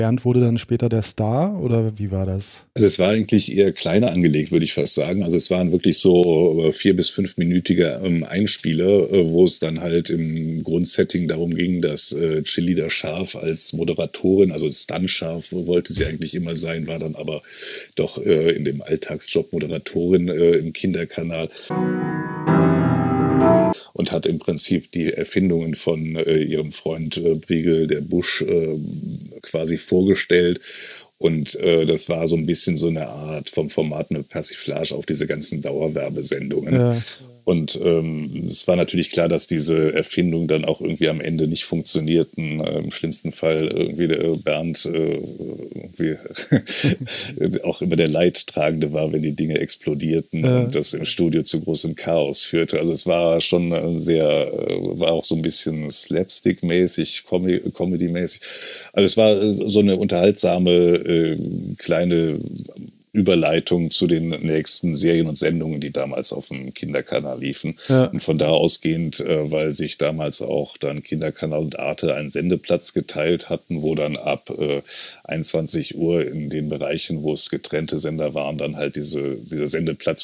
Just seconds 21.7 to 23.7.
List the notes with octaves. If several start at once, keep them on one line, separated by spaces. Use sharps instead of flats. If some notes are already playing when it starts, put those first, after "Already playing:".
Already playing: D#3 F#3 B3 F#4
D#3
D#3
F#2 D#3 E3 G3 C4
B2
C3
D#3
C3
D#3 F#3 A3 E4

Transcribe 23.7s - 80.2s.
und hat im Prinzip die Erfindungen von ihrem Freund Briegel, der Busch, quasi vorgestellt und äh, das war so ein bisschen so eine Art vom Format eine Persiflage auf diese ganzen Dauerwerbesendungen. Ja. Und ähm, es war natürlich klar, dass diese Erfindungen dann auch irgendwie am Ende nicht funktionierten. Äh, Im schlimmsten Fall irgendwie der Bernd äh, irgendwie auch immer der Leidtragende war, wenn die Dinge explodierten ja. und das im Studio zu großem Chaos führte. Also es war schon sehr, äh, war auch so ein bisschen Slapstick-mäßig, Comedy-mäßig. Also es war so eine unterhaltsame äh, kleine Überleitung zu den nächsten Serien und Sendungen, die damals auf dem Kinderkanal liefen. Ja. Und von da ausgehend, äh, weil sich damals auch dann Kinderkanal und Arte einen Sendeplatz geteilt hatten, wo dann ab äh, 21 Uhr in den Bereichen, wo es getrennte Sender waren, dann halt diese, dieser Sendeplatz